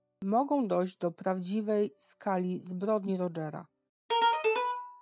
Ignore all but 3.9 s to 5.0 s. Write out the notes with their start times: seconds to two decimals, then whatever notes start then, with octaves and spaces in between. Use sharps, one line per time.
4.10 A#4
4.22 A#4
4.33 D#5
4.44 A4
4.56 B4